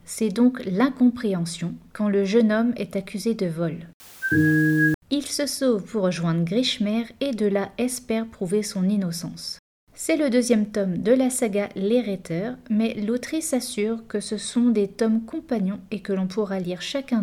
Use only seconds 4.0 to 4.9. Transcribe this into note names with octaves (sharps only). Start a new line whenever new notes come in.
G6
D#3 G#6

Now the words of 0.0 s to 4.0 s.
C'est donc l'incompréhension quand le jeune homme est accusé de vol.